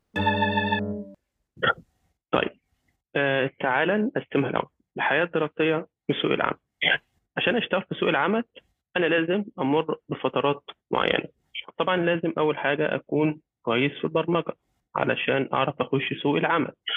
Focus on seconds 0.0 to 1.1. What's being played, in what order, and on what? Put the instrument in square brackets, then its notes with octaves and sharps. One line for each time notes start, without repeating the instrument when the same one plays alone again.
[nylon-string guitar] G2 [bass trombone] G#3 [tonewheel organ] A5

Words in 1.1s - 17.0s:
طيب آه تعالى نقسمها الأول الحياة الدراسية وسوق العمل. عشان أشتغل في سوق العمل أنا لازم أمر بفترات معينة. طبعا لازم أول حاجة أكون كويس في البرمجة علشان أعرف أخش سوق العمل.